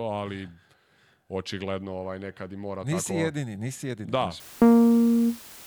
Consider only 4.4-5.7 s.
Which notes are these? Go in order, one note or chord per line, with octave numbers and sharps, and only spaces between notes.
A#3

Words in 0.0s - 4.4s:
ali očigledno ovaj, nekad i mora Nisi tako... jedini, nisi jedini. Da, znaš,